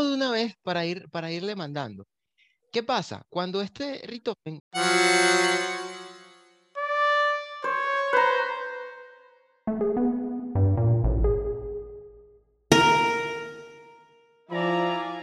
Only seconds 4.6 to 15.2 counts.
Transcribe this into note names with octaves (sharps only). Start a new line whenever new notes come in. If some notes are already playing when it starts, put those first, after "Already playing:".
F3 F#3 F#5
D5
C5 C#5
B4 C5 A#5
A3
G#4
B3
G2
A#2
A1
G#4
A#4
F3 E4 D5 E5 F5 G#5 A#5